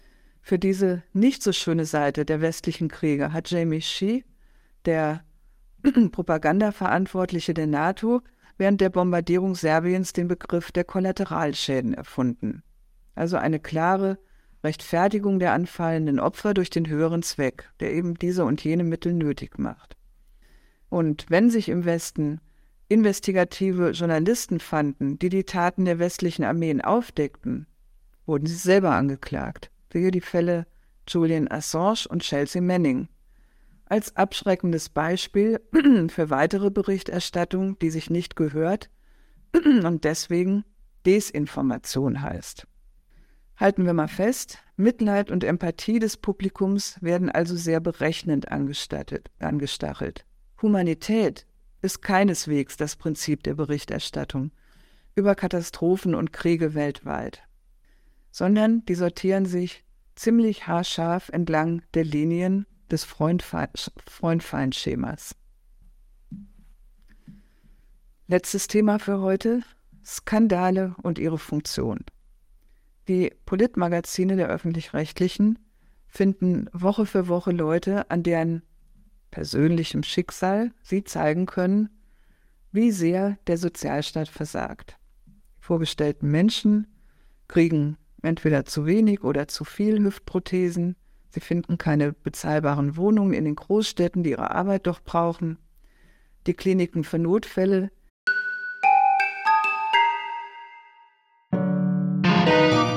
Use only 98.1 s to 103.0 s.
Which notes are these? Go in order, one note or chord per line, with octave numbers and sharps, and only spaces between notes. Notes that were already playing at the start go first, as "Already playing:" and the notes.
F#6
G5 G#5
G6 C#7 D7 E7
A5 D#6 G#6
E7
A#5 G6 G#6 B6 C7
D3 F#3
F3 G#3
D2 D#4 B4 A#5
A#2 D6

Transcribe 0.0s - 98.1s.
Für diese nicht so schöne Seite der westlichen Kriege hat Jamie Shee, der Propagandaverantwortliche der NATO, während der Bombardierung Serbiens den Begriff der Kollateralschäden erfunden. Also eine klare Rechtfertigung der anfallenden Opfer durch den höheren Zweck, der eben diese und jene Mittel nötig macht. Und wenn sich im Westen investigative Journalisten fanden, die die Taten der westlichen Armeen aufdeckten, wurden sie selber angeklagt siehe die Fälle Julian Assange und Chelsea Manning. Als abschreckendes Beispiel für weitere Berichterstattung, die sich nicht gehört und deswegen Desinformation heißt. Halten wir mal fest, Mitleid und Empathie des Publikums werden also sehr berechnend angestachelt. Humanität ist keineswegs das Prinzip der Berichterstattung über Katastrophen und Kriege weltweit sondern die sortieren sich ziemlich haarscharf entlang der Linien des Freund-Feind-Schemas. Letztes Thema für heute, Skandale und ihre Funktion. Die Politmagazine der öffentlich-rechtlichen finden Woche für Woche Leute, an deren persönlichem Schicksal sie zeigen können, wie sehr der Sozialstaat versagt. Die vorgestellten Menschen kriegen entweder zu wenig oder zu viel Hüftprothesen. Sie finden keine bezahlbaren Wohnungen in den Großstädten, die ihre Arbeit doch brauchen. Die Kliniken für Notfälle